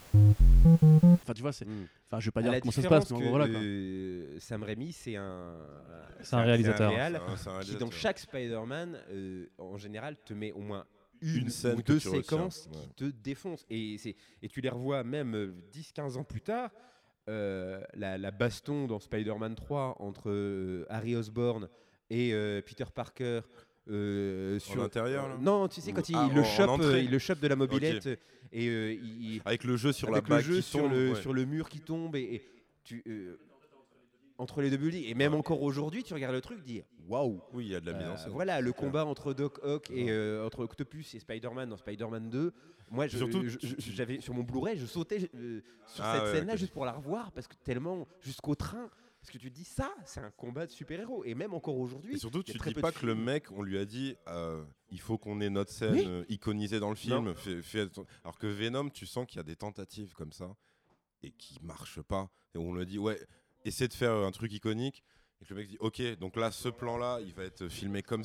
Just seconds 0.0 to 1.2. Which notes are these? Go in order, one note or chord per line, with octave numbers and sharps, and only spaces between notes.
G#2
F1
E3
D#3
F3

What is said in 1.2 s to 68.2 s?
Enfin, tu vois, c'est. Mm. Enfin, je vais pas dire la comment ça se passe, mais en que, gros, voilà quoi. Sam Raimi, c'est un, C'est un réalisateur. réal un- un qui, réalisateur. dans chaque Spider-Man, euh, en général, te met au moins une, Une scène ou deux retiens, séquences ouais. qui te défoncent. Et, c'est- et tu les revois même euh, 10-15 ans plus tard. Euh, la, la baston dans Spider-Man 3 entre euh, Harry Osborn et euh, Peter Parker. sur intérieur, là? Non, tu sais, quand il, ah, le chope, il le chope de la mobilette et il, Avec le jeu sur avec la le bague jeu qui sur, tombe, le, ouais. sur le mur qui tombe et, et tu entre les deux buildings et même encore aujourd'hui tu regardes le truc dis waouh Oui, il y a de la mise en Euh, scène. voilà le combat entre Doc Ock et euh, entre Octopus et Spider-Man dans Spider-Man 2 moi je- Surtout, je- je- j'avais sur mon Blu-ray je sautais euh, sur Ah cette ouais, scène là ok. juste pour la revoir parce que tellement jusqu'au train parce que tu te dis ça c'est un combat de super-héros et même encore aujourd'hui Et surtout, il y a tu très dis peu pas de que le films. mec, on lui a dit, euh, il faut qu'on ait notre scène Oui. euh, iconisée dans le film. Fais- Alors que Venom, tu sens qu'il y a des tentatives comme ça et qui marchent pas. Et on lui dit, ouais, essaie de faire un truc iconique. Et que le mec dit, ok, donc là, ce plan-là, il va être filmé comme